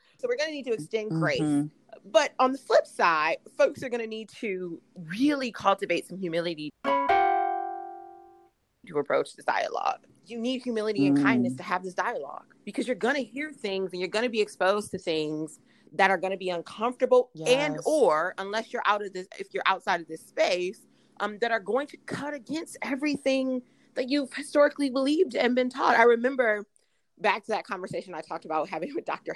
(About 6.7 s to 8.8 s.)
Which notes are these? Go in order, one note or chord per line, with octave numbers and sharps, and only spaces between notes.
C#4 C#5 B5
F4 G4 F5 F#5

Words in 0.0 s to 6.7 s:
So we're going to need to extend grace Mhm. but on the flip side, folks are going to need to really cultivate some humility